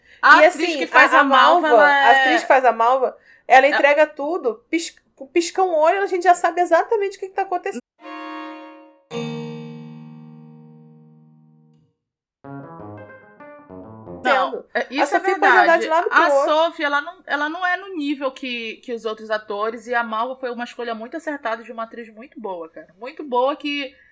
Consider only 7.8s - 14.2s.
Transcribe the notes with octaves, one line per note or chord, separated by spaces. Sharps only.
D#4 F4 C#5
D#3 F3 A#3
C#3
E3
G#2
C5
C5
G#3
D4
F#2
A2
F2